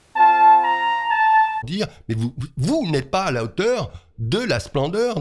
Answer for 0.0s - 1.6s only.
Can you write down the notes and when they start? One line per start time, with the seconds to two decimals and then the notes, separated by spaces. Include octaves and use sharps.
0.15 C4 F4 A5
0.62 A#5
1.09 A5